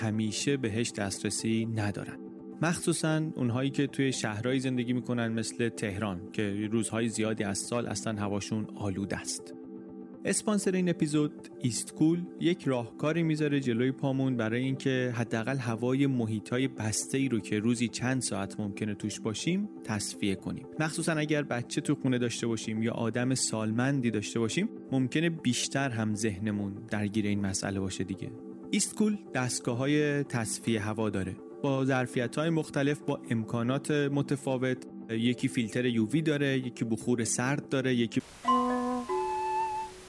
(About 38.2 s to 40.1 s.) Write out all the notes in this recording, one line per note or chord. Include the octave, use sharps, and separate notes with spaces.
B3 F5 C6
D#5
F#4 A5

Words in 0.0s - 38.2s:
همیشه بهش دسترسی ندارن. مخصوصا اونهایی که توی شهرهایی زندگی می‌کنن مثل تهران که روزهای زیادی از سال اصلا هواشون آلود است. اسپانسر این اپیزود ایستکول یک راهکاری می‌ذاره جلوی پامون برای اینکه حداقل هوای محیطای بسته ای رو که روزی چند ساعت ممکنه توش باشیم تصفیه کنیم. مخصوصا اگر بچه تو خونه داشته باشیم یا آدم سالمندی داشته باشیم ممکنه بیشتر هم ذهنمون درگیر این مسئله باشه دیگه. ایستکول دستگاه های تصفیه هوا داره. با ظرفیت های مختلف با امکانات متفاوت یکی فیلتر UV داره یکی بخور سرد داره یکی